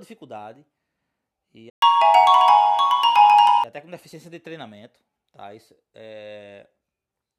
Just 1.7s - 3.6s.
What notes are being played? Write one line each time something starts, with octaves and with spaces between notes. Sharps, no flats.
A#5 C#6
E5 G#5
F#5 A#5
C#6
B5
A#5
G#5 B5
C#6
B5
A#5
G#5 B5
G#5
A#5
B5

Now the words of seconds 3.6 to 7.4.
até com deficiência de treinamento, tá? Isso, é...